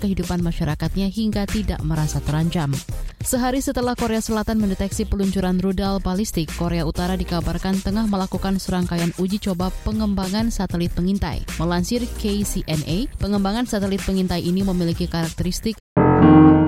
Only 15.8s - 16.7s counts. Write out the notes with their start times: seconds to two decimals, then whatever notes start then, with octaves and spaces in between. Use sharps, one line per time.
15.97 F1
16.18 F2 D#3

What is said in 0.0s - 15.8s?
kehidupan masyarakatnya hingga tidak merasa terancam. Sehari setelah Korea Selatan mendeteksi peluncuran rudal balistik, Korea Utara dikabarkan tengah melakukan serangkaian uji coba pengembangan satelit pengintai. Melansir KCNA, pengembangan satelit pengintai ini memiliki karakteristik